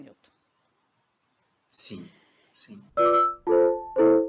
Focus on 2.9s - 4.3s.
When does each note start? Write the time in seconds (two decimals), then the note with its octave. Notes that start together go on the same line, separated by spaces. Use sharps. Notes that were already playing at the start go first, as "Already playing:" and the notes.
2.97 F4 B4 D5 E6
3.05 D6
3.13 E6
3.47 F4 A4 C5 A5
3.96 E4 A4 C5